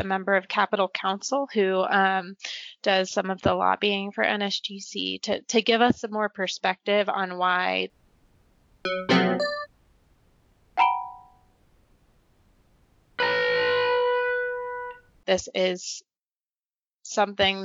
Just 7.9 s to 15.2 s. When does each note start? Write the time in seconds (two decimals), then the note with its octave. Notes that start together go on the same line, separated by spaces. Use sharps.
8.85 F#3
9.09 C3 F3 F#3 A3 B3 C4
9.40 D5
10.77 F#5 G5 A#5 B5 D7 G7
13.20 B4 A#5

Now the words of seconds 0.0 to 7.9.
a member of Capitol Counsel who um, does some of the lobbying for NSGC to to give us some more perspective on why